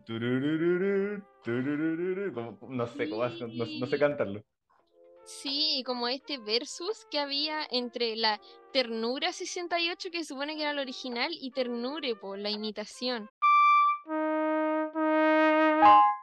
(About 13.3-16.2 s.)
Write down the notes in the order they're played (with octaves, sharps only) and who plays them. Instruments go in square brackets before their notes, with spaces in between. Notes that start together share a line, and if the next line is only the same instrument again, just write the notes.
[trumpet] D6
D#4
D#4
[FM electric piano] G#5 C6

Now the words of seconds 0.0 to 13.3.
no sé cómo no, no sé cantarlo. Sí, y como este versus que había entre la Ternura 68, que supone que era el original, y Ternure, por la imitación.